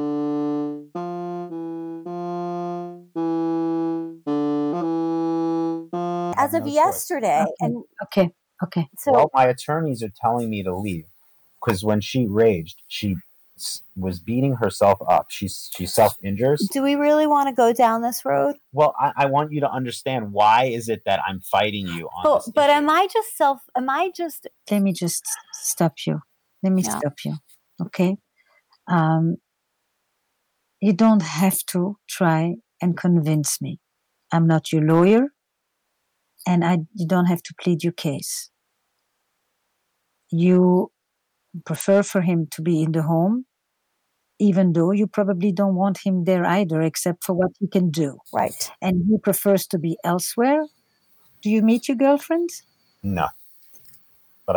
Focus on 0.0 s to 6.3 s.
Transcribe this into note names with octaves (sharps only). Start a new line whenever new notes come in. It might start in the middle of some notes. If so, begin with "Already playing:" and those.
Already playing: D3
F3
E3
F3
E3
D3
F3
E3
F3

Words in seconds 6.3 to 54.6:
as of no choice. yesterday, Okay. and Okay, okay. so well, my attorneys are telling me to leave because when she raged, she s- was beating herself up. She's she self injures. do we really want to go down this road? Well, I, I want you to understand why is it that I'm fighting you on But this but am I just self? Am I just? Let me just stop you. Let me Yeah. stop you. Okay. Um, you don't have to try and convince me. I'm not your lawyer, and I you don't have to plead your case. You prefer for him to be in the home, even though you probably don't want him there either, except for what he can do. Right. And he prefers to be elsewhere. Do you meet your girlfriend? no, but